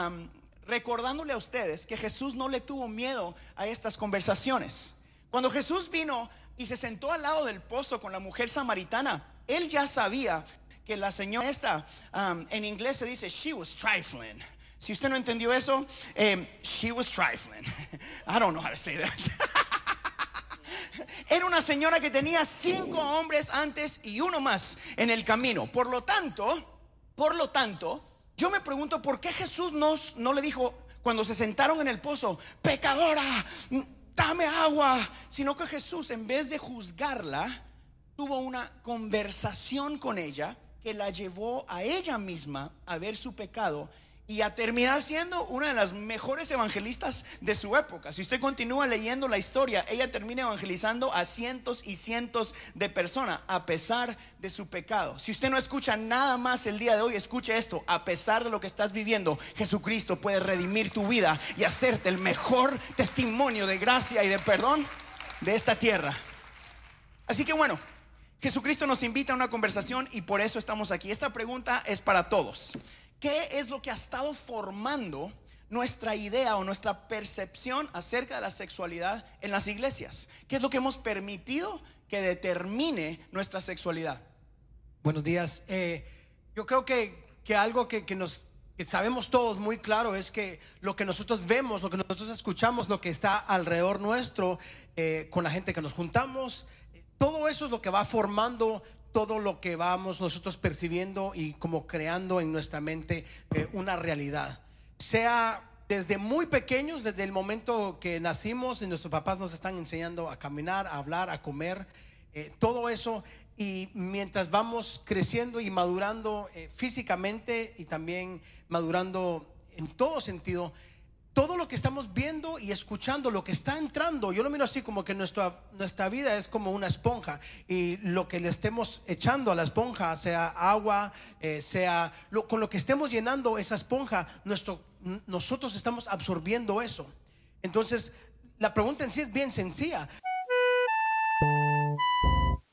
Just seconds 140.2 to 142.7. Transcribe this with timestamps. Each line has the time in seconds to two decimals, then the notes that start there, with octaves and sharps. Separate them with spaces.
140.25 F#5
140.49 B4
140.88 A5
141.41 D3
141.99 B5
142.23 A#1 D#2 C3